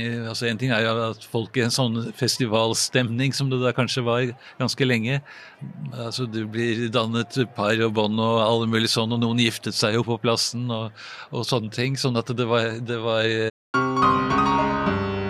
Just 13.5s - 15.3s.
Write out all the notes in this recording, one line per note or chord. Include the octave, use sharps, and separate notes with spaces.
C3 C#6 F6
C#6
G1 C6 D#6
C#2 C#6
D#6
A#5 C#6
G#3
G2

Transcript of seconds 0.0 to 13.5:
altså En ting er jo at folk i en sånn festivalstemning som det da kanskje var ganske lenge. altså Det blir dannet par og bånd og alle mulige sånn, og noen giftet seg jo på plassen og, og sånne ting. Sånn at det var, det var,